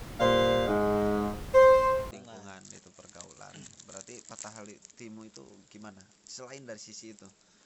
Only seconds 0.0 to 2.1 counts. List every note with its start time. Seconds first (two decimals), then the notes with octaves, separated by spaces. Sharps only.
0.20 A#2 G3 C5 F5
0.67 G#2 G#3
1.55 C5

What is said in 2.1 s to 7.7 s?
lingkungan itu pergaulan. Berarti patah hatimu itu gimana? Selain dari sisi itu